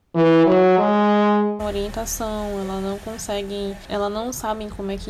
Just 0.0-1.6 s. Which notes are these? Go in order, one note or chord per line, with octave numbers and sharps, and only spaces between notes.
E3
F#3
G#3